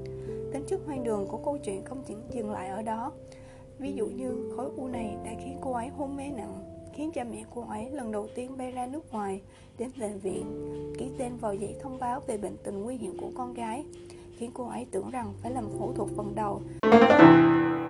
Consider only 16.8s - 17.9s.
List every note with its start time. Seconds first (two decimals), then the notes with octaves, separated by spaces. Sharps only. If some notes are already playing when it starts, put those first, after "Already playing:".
16.83 A3
16.92 A#3
17.01 C4
17.10 D4
17.19 E2 C3 E3 E4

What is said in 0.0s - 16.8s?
Tính chất hoang đường của câu chuyện không chỉ dừng lại ở đó. Ví dụ như khối u này đã khiến cô ấy hôn mê nặng. Khiến cha mẹ cô ấy lần đầu tiên bay ra nước ngoài Đến bệnh viện Ký tên vào giấy thông báo về bệnh tình nguy hiểm của con gái. Khiến cô ấy tưởng rằng phải làm phẫu thuật phần đầu